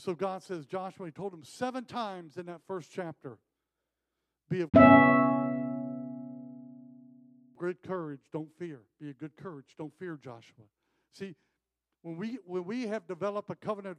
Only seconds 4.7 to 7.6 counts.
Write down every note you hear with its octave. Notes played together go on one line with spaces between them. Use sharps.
B3 C#4 E5